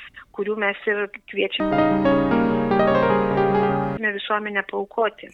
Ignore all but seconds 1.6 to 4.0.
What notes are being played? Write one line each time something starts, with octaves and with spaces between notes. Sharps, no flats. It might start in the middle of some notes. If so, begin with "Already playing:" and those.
Already playing: G3 D#4 D#5
C#3 F5
D#4 D#5
G3
C#4 C#5
C#3
G3 A#3 A#4
C#3
G3 G4
D#5
C#5
C#3 C5
A#4
G3 G#4
C#3
G4
G3 G#4
G4
C#3